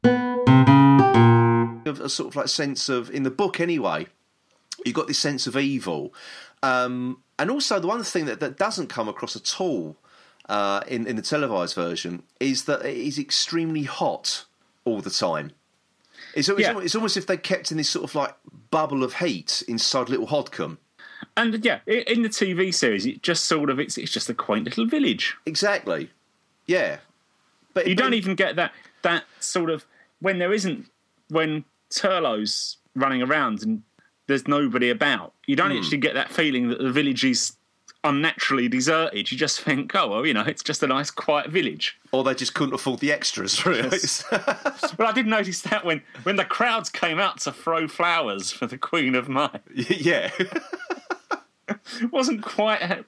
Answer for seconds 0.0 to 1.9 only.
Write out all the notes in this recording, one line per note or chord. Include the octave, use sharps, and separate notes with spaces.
B3
C3
C#3
G4
A#2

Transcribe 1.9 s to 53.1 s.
of a sort of like sense of in the book anyway. You've got this sense of evil, um, and also the one thing that, that doesn't come across at all uh, in in the televised version is that it is extremely hot all the time. It's, it's, Yeah. almost, it's almost if they kept in this sort of like bubble of heat inside Little Hodcombe. And yeah, in the TV series, it just sort of it's it's just a quaint little village. Exactly. Yeah. But You but- don't even get that that sort of when there isn't when Turlough's running around and there's nobody about. You don't hmm. actually get that feeling that the village is unnaturally deserted. You just think, oh well, you know, it's just a nice quiet village. or they just couldn't afford the extras. Really. Well, I did notice that when when the crowds came out to throw flowers for the Queen of May, yeah. it wasn't quite